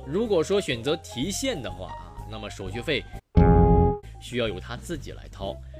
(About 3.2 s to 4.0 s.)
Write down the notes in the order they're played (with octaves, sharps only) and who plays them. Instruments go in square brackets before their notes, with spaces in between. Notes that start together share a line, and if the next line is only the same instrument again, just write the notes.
[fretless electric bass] E1 F2 [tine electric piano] A1 [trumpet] G#4